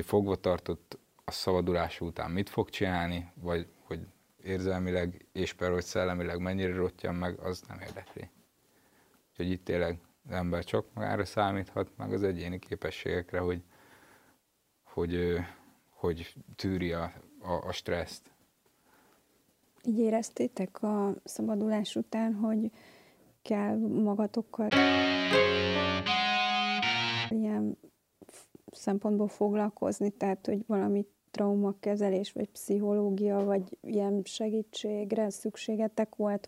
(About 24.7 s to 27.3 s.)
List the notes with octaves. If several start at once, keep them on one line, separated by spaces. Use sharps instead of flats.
F#2 C#4 F#4 D#5
G#4 C5 C#5
D4
G#3 F#5
A#2 A#4